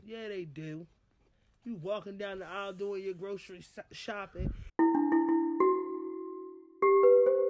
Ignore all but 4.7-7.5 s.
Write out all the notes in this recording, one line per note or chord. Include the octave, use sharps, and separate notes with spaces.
E4
D4
E4
E4
F#4
G4
B4
C5